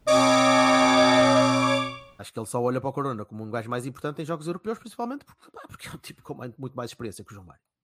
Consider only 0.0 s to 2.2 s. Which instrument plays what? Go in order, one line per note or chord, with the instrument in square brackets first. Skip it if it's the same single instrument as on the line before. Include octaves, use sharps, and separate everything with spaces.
[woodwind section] B2 C4 [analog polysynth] C#5 D6 [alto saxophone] D#5